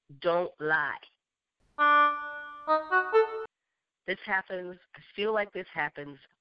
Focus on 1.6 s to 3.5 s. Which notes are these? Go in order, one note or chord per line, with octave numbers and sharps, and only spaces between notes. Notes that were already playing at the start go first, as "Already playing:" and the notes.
D4
D#4
F#4
A4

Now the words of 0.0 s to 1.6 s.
Don't lie.